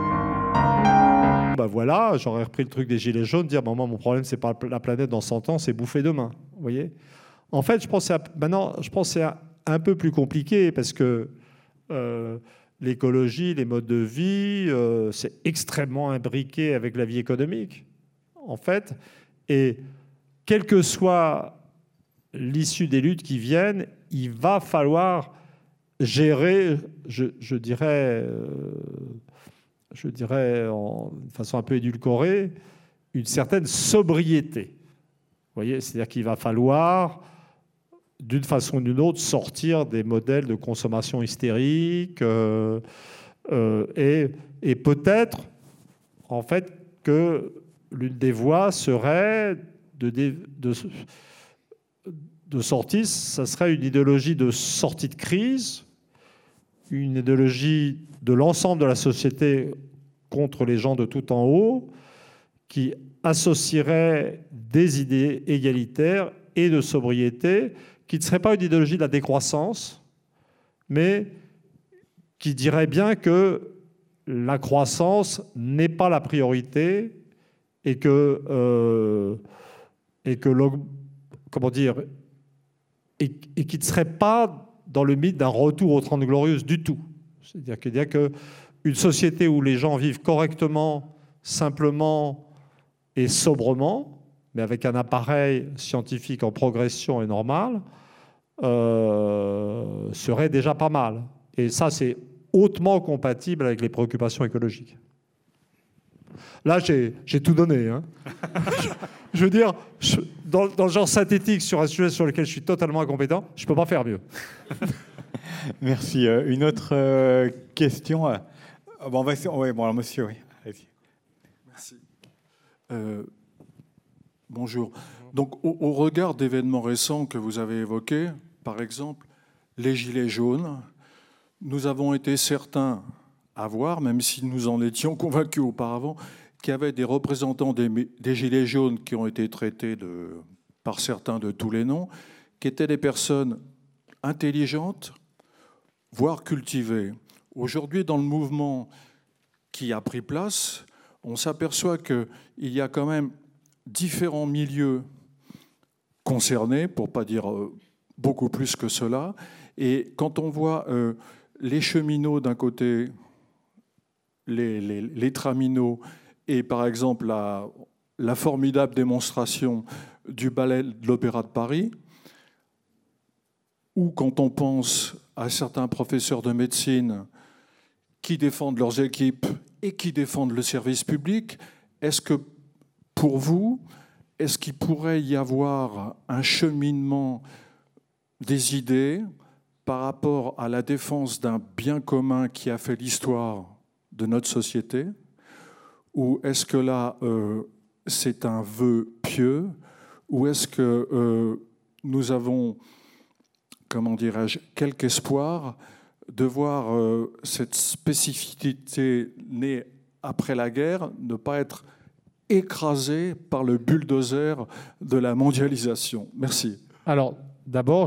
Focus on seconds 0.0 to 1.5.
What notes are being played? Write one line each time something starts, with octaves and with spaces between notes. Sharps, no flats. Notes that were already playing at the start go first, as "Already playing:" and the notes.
Already playing: G2 D#3 C6
G#1
D#3
C#2 A#5
G#3
G5
C#3
C#2